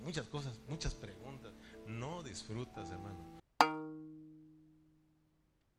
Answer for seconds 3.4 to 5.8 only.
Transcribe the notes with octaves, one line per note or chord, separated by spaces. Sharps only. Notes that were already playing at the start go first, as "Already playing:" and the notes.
D#3 A#4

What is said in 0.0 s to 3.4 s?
muchas cosas, muchas preguntas. No disfrutas, hermano.